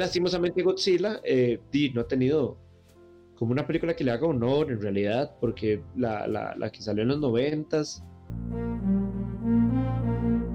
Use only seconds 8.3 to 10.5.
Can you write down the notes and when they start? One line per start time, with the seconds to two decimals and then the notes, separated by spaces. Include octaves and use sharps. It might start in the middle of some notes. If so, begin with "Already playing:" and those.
Already playing: A#1 A#2
8.51 A#3
8.81 G3
9.11 G3
9.42 A#1 A#2 A#3
9.72 C4
10.02 A#3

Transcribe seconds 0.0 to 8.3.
lastimosamente Godzilla eh, no ha tenido como una película que le haga honor en realidad, porque la, la, la que salió en los noventas